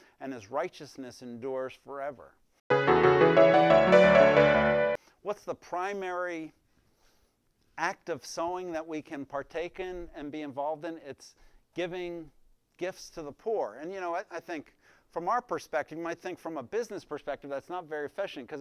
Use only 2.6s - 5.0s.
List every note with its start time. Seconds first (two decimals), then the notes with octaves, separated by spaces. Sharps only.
2.70 C#3 G#4 B4
2.87 E2 F#4 A4
3.03 C#3 F#4 A4
3.21 E3 G#4 B4
3.37 E3 C#5 E5
3.54 E3 D5 F#5
3.70 D2 C#5 E5
3.87 F#3
3.92 B4 D5
4.04 D2
4.15 C#5 E5
4.20 D3
4.37 D2 B4 D5
4.54 D2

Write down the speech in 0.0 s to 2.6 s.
and His righteousness endures forever.